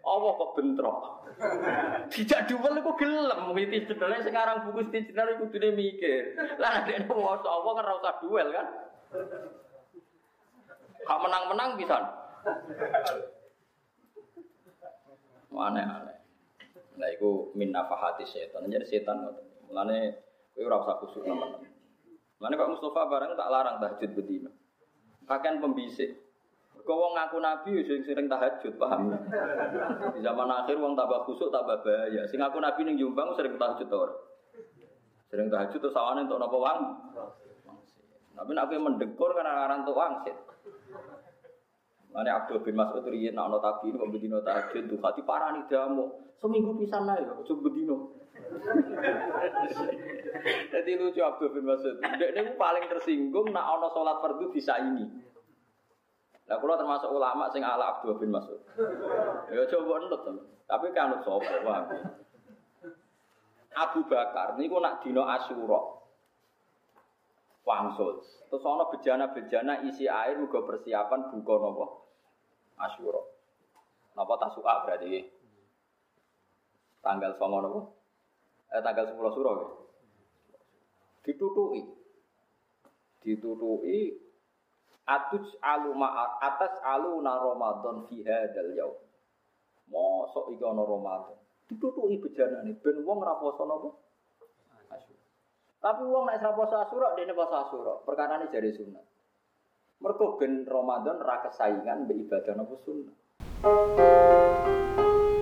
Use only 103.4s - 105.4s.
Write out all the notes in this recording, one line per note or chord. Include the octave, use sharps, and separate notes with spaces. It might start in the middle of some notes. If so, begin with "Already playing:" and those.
G#3 G#4
F3 G4
F4
G4
G#4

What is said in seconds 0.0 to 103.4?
Allah kok bentrok. Dijak duwel iku gelem Siti Jenar sekarang buku Siti Jenar iku kudune mikir. Lah nek dekne waca Allah kan ora usah duel kan. Kak menang-menang bisa. Aneh-aneh. Nah, itu min nafahati setan. Jadi setan Mulane kowe ora usah kusuk teman-teman. Mulane Pak Mustafa barang tak larang tahajud bedino. Pakaian pembisik. Kau wong ngaku nabi sing sering tahajud, paham? Di zaman akhir wong tambah kusuk tambah bahaya. Sing ngaku nabi ning Jombang sering tahajud ora? Sering tahajud terus sawane untuk napa wang? Tapi nek mendekur kan aran untuk wangsit. Mane Abdul bin Mas'ud riyen nak ana tabi ini bedino tahajud tuh hati parah nih jamu. Seminggu pisan kok coba bedino. Jadi lucu Abdul bin Mas'ud. Dek niku paling tersinggung nak ana salat fardu ini. Nah, kalau termasuk ulama sing ala Abdul bin Mas'ud. Ya coba nurut Tapi kan nurut sapa Abu Bakar niku nak dino Asyura. Wangsul. Terus ana bejana-bejana isi air juga persiapan buka nopo Asyura. Napa tasu'a berarti? Tanggal 9 napa? Eh tanggal 10 suro ya. Ditutuki. Ditutuki atus alu ma atas alu na Ramadan fi hadzal yaum. Mosok iki ana Ramadan. Ditutuki bejanane ben wong ora poso napa? Tapi wong nek ora poso Asyura dene poso Asyura. Perkarane jare sunat. Mergo ben Ramadan ra kesaingan mbek ibadah napa sunnah.